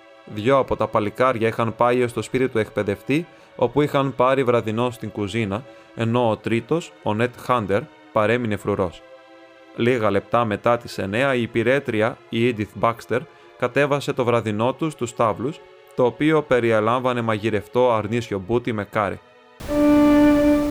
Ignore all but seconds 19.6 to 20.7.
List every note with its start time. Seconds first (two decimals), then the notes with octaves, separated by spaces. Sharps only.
19.72 D4 D5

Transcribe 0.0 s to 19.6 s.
Δυο από τα παλικάρια είχαν πάει στο σπίτι του εκπαιδευτή, όπου είχαν πάρει βραδινό στην κουζίνα, ενώ ο τρίτος, ο Νέτ Χάντερ, παρέμεινε φρουρός. Λίγα λεπτά μετά τις 9 η υπηρέτρια, η Edith Baxter, κατέβασε το βραδινό τους στους στάβλους το οποίο περιελάμβανε μαγειρευτό αρνίσιο μπούτι με κάρι.